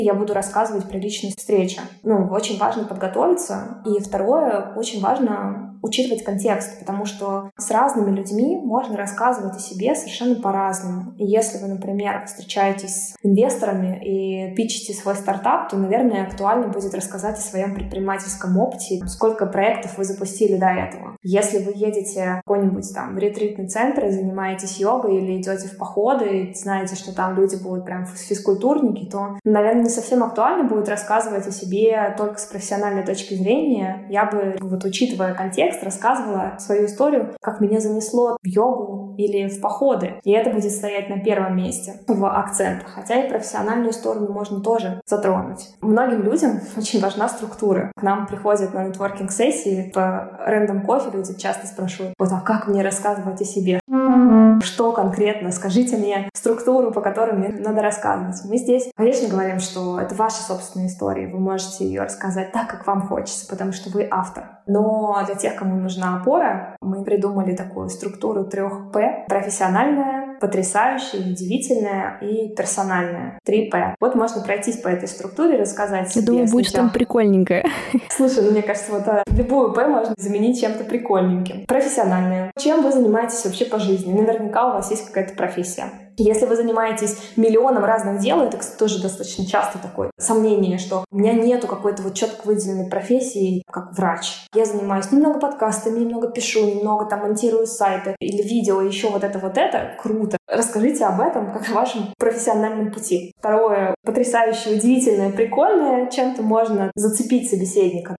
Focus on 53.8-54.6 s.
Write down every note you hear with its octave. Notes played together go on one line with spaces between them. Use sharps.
C4
B3
A3